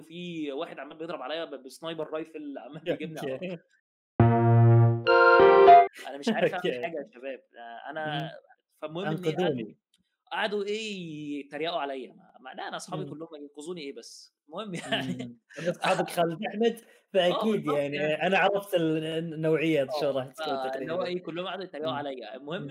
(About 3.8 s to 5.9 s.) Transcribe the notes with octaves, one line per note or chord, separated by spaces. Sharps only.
A#2
F4 A#4 C5 F6
F2 G3 G4
G#4 B4 F5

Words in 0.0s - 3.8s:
وفي واحد عمال بيضرب عليا ب sniper rifle عمال بيجيبني